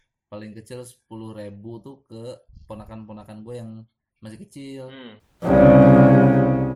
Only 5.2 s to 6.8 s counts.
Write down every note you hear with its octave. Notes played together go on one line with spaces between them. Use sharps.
C2 C#3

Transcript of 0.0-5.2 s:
paling kecil 10.000 ribu tuh ke ponakan-ponakan gue yang masih kecil, Hmm.